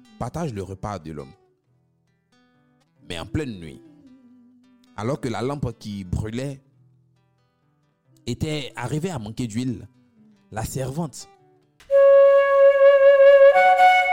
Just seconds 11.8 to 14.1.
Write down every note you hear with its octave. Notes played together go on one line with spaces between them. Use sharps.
C#5
F#5
F#5